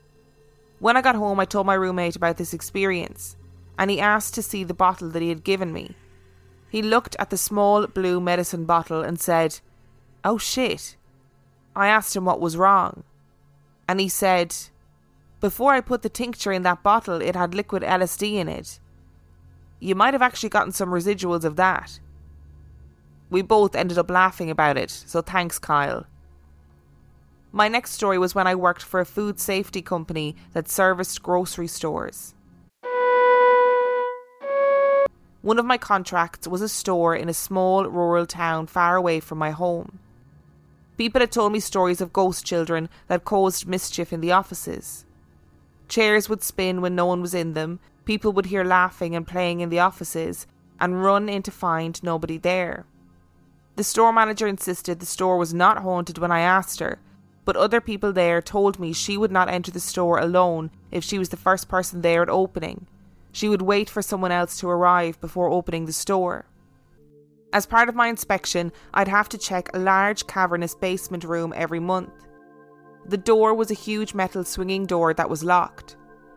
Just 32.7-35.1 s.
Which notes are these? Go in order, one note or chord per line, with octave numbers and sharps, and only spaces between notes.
B4
C#5